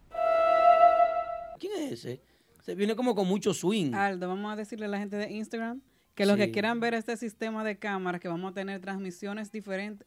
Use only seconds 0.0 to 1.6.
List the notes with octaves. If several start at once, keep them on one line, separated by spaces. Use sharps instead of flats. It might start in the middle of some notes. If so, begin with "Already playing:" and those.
E5 F5